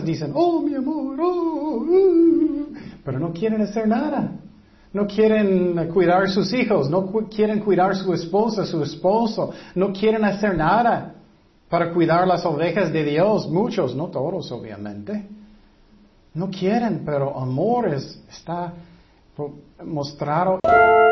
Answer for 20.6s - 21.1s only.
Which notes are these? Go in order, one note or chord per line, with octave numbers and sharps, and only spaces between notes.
A4 E5 F5